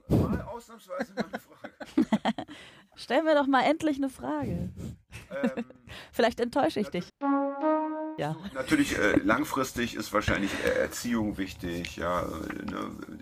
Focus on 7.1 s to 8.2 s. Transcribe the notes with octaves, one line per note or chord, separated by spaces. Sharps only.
C#4
D#4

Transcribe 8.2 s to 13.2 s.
ja. natürlich so- Natürlich, äh, langfristig ist wahrscheinlich äh, Erziehung wichtig, ja, äh, ne,